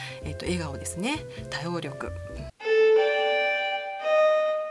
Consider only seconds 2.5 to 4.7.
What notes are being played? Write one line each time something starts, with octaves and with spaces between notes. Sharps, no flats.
A4
D5 G5
D#5